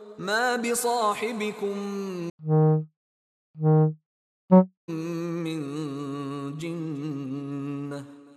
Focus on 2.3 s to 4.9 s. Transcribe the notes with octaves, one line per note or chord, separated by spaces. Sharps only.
D#3
D#3
F#3